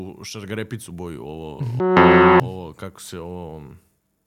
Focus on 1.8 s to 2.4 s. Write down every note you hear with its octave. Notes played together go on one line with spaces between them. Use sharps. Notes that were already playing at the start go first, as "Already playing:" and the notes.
Already playing: F#3
F2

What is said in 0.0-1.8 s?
šargarepicu boju, ovo, Mhm.